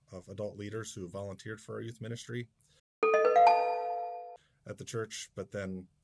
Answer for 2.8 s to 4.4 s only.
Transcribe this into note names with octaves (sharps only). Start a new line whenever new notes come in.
A4
D#5
B4
F5
A5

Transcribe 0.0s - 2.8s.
of adult leaders who volunteered for our youth ministry